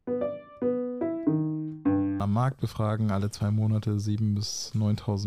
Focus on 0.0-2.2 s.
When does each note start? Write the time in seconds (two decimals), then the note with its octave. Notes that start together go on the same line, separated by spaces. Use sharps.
0.07 B3
0.21 D5
0.62 B3
1.01 E4
1.27 D#3
1.85 G2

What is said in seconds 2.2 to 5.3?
am Markt, befragen alle zwei Monate 7.000 bis 9.000